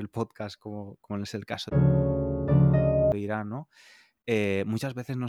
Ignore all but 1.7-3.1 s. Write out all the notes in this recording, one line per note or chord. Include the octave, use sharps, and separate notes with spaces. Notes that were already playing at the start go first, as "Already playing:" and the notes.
D2 C#3 F3 C#5
D2 C#3 F3 D5
D#5